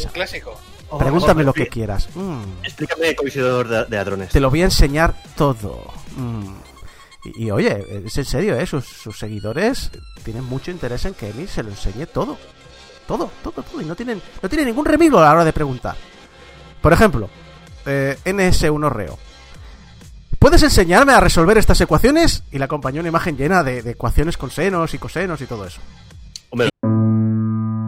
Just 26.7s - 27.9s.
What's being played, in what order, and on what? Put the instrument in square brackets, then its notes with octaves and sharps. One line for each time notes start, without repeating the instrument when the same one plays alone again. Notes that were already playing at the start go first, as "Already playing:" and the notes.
[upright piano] A2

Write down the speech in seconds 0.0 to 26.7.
saber? clásico. Pregúntame lo que quieras. Mm, Explícame Coisidor de, de Hadrones. te lo voy a enseñar todo. Mm. Y, y, oye, es en serio, ¿eh? Sus, sus seguidores tienen mucho interés en que Emi se lo enseñe todo. Todo, todo, todo. Y no tienen, no tienen ningún remilgo a la hora de preguntar. Por ejemplo, eh, NS1 Reo. ¿Puedes enseñarme a resolver estas ecuaciones? Y le acompañó una imagen llena de, de ecuaciones con senos y cosenos y todo eso. Hombre,